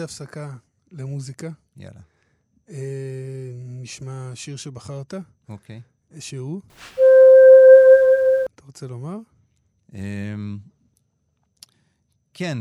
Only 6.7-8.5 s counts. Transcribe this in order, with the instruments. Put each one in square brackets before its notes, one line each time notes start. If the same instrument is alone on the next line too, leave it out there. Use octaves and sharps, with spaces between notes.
[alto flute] C5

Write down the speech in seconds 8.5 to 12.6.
אתה רוצה לומר? אה, כן,